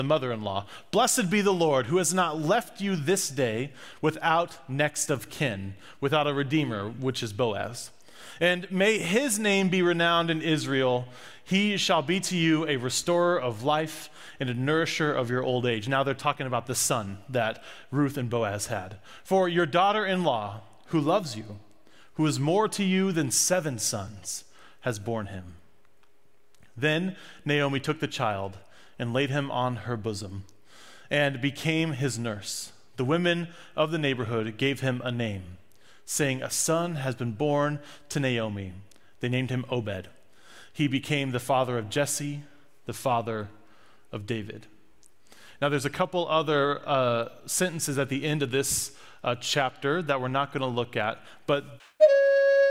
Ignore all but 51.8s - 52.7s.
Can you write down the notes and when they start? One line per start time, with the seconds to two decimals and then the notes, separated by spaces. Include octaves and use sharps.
52.00 D#5
52.07 C#5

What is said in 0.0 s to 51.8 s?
mother in law, Blessed be the Lord, who has not left you this day without next of kin, without a redeemer, which is Boaz. And may his name be renowned in Israel. He shall be to you a restorer of life and a nourisher of your old age. Now they're talking about the son that Ruth and Boaz had. For your daughter in law, who loves you, who is more to you than seven sons, has borne him. Then Naomi took the child and laid him on her bosom and became his nurse. The women of the neighborhood gave him a name, saying, A son has been born to Naomi. They named him Obed. He became the father of Jesse, the father of David. Now, there's a couple other uh, sentences at the end of this uh, chapter that we're not going to look at, but